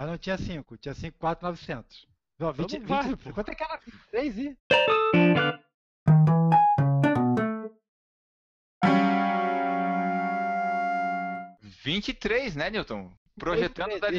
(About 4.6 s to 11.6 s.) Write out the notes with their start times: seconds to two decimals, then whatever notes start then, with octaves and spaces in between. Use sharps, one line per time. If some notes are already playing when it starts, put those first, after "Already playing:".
4.71 C5 D5 A#5
4.88 A4 D#6 E6
5.14 F3 D4
5.35 D3 B3 F5 D6 F#6
6.08 D#3
6.27 E3
6.52 G#5
6.78 C#3
7.04 D4
7.15 B2
7.37 A3
8.83 F#3 G3 C#4 F5